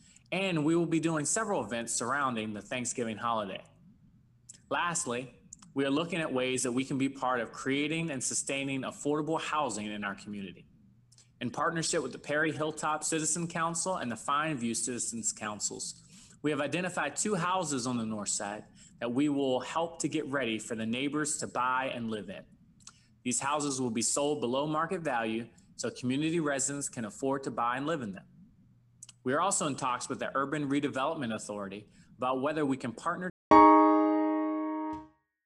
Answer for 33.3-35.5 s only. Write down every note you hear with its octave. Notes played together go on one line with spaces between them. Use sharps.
D#4 G#4 A#5 C#6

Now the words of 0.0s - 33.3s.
And we will be doing several events surrounding the Thanksgiving holiday. Lastly, we are looking at ways that we can be part of creating and sustaining affordable housing in our community. in partnership with the Perry Hilltop Citizen Council and the Fine View Citizens Councils. We have identified two houses on the north side that we will help to get ready for the neighbors to buy and live in. These houses will be sold below market value so community residents can afford to buy and live in them. We are also in talks with the Urban Redevelopment Authority about whether we can partner